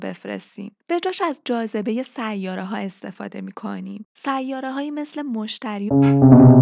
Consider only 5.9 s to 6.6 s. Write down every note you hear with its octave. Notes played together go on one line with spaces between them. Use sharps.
C#3
C3
B2
C3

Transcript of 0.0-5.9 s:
بفرستیم. به جاش از جاذبه سیاره ها استفاده می‌کنیم. سیاره هایی مثل مشتری